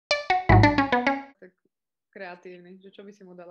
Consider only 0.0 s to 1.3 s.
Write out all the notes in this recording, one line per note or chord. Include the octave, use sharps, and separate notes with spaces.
D5
F#4
A1 G#2 F#3 E4
D4
C#4
B3
C#4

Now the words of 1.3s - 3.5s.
tak kreatívny? Že čo by si mu dal